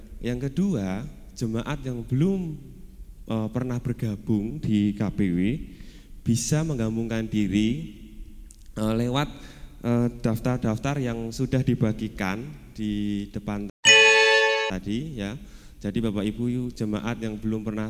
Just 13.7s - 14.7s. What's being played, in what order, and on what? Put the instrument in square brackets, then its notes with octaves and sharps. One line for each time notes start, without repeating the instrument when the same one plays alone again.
[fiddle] A4 C#5 [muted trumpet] A5 [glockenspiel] B6 D#7 F#7